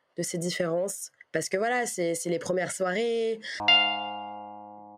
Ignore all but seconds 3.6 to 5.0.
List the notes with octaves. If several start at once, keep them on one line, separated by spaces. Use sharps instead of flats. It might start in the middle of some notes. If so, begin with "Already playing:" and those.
Already playing: G#2
F5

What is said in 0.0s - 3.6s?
de ces différences. Parce que voilà c'est les premières soirées